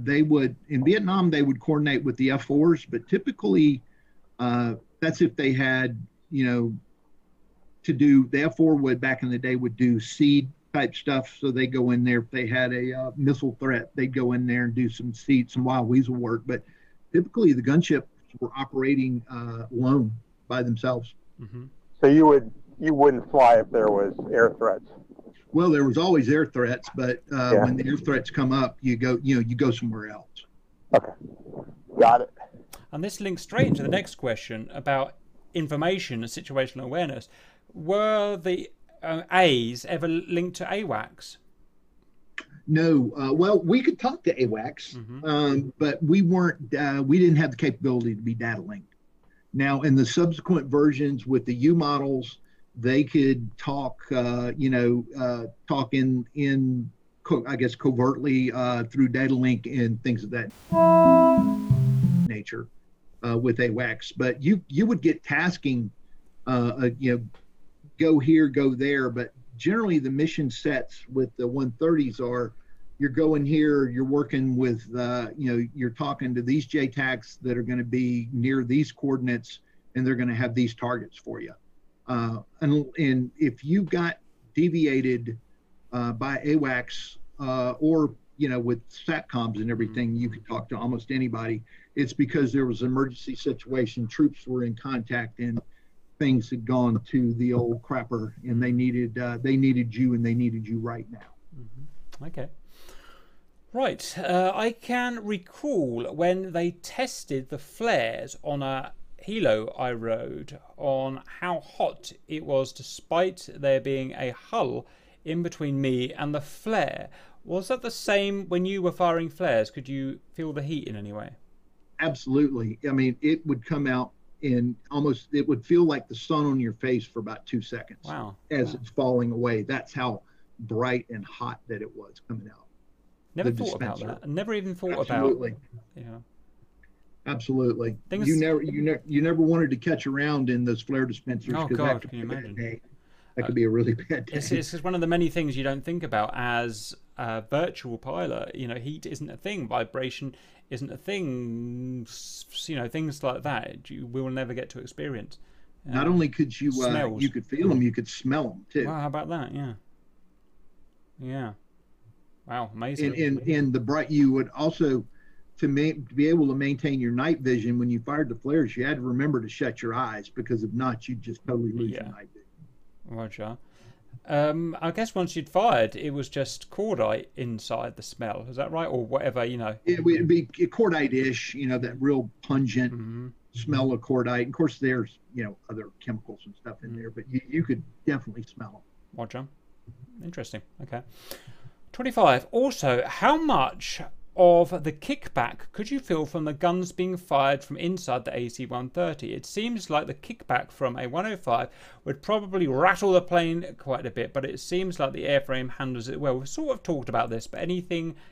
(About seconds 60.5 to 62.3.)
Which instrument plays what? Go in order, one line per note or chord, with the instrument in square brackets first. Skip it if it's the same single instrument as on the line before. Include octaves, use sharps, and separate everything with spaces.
[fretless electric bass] F3 [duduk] E4
[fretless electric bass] C4
G#3
C3
F3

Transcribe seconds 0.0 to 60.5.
they would in Vietnam they would coordinate with the F4s, but typically uh, that's if they had you know to do the F4 would back in the day would do SEAD type stuff. So they go in there if they had a uh, missile threat, they'd go in there and do some SEAD, some wild weasel work. But typically, the gunships were operating alone by themselves. Mm-hmm. So you would you wouldn't fly if there was air threats. Well, there was always air threats, but uh, yeah. when the air threats come up, you go you know you go somewhere else. Okay, got it. And this links straight into the next question about information and situational awareness. Were the uh, A's ever linked to AWACS? No. Uh, well, we could talk to AWACS, mm-hmm. um, but we weren't. Uh, we didn't have the capability to be data linked. Now, in the subsequent versions with the U models, they could talk, uh, you know, uh, talk in in I guess covertly uh, through data link and things of that